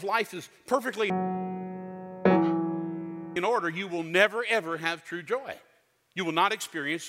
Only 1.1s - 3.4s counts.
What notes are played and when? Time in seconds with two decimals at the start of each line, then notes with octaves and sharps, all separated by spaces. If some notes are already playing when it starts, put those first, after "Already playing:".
Already playing: F#3
2.25 F#3
2.30 E3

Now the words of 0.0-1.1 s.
life is perfectly